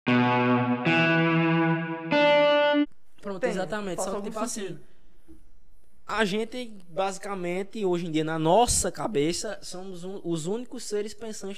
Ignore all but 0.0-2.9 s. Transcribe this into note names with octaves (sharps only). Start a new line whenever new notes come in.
B2
E3
D4